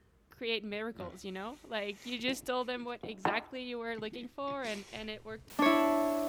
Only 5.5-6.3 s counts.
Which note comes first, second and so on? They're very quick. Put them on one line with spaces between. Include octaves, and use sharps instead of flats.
D4 C#5 E4